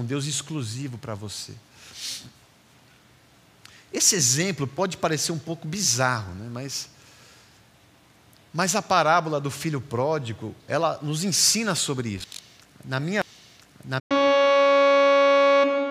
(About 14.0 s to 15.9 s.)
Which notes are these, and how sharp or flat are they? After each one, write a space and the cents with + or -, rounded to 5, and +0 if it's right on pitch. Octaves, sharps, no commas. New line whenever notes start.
C#4 +15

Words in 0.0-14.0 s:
um Deus exclusivo para você. Esse exemplo pode parecer um pouco bizarro, né? mas, mas a parábola do filho pródigo, ela nos ensina sobre isso. Na minha, na